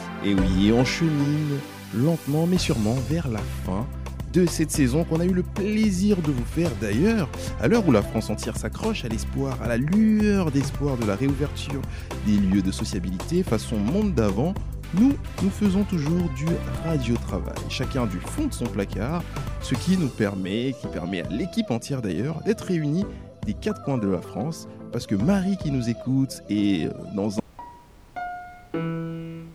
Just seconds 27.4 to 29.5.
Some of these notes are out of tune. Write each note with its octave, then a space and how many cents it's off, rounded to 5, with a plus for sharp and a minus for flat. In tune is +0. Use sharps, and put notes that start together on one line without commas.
A#5 +45
F5 +40
E3 -5